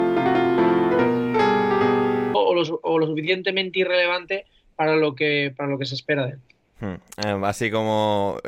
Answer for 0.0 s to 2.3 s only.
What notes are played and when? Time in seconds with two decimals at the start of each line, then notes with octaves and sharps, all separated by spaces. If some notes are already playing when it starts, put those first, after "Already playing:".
Already playing: C3 F3 A3 E4 F4
0.16 C3 F4
0.26 F#4
0.35 F4
0.58 F3 A3 E4
0.91 B4
0.99 B2 A#4
1.34 A4
1.39 G3 G#4
1.71 G4
1.81 B2 G#4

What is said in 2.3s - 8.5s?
o, lo suficientemente irrelevante para lo que, para lo que se espera de él. Hmm. Eh, así como